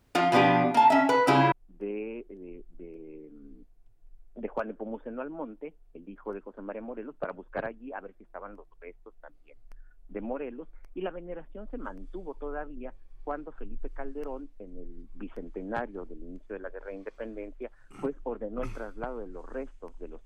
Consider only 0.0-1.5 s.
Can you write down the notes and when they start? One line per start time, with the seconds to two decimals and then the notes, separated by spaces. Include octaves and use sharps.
0.15 F3 F4
0.32 B2 F3 B3 D4 G4
0.74 A#3 A5
0.90 C#4 E5
1.09 B4
1.27 C#3 G3 E4 F4 G#4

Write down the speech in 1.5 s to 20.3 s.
de, de de Juan Nepomuceno Almonte, el hijo de José María Morelos, para buscar allí a ver si estaban los restos también de Morelos, y la veneración se mantuvo todavía cuando Felipe Calderón, en el bicentenario del inicio de la Guerra de Independencia, pues ordenó el traslado de los restos de los